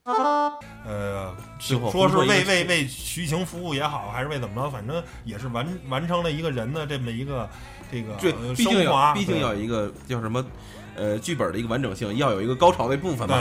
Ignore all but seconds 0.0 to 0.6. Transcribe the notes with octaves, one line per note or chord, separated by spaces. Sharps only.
B3
A4
C4
D4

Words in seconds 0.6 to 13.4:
呃，最后说是为为为徐晴服务也好，还是为怎么着，反正也是完完成了一个人的这么一个这个对，呃毕竟要毕竟要有一个叫什么，呃，剧本的一个完整性，要有一个高潮的部分嘛。